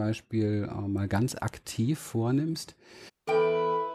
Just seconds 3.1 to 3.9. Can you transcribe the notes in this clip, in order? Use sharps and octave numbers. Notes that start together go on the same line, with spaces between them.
E2 E4 A4 B4 G5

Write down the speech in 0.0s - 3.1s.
Beispiel äh, mal ganz aktiv vornimmst,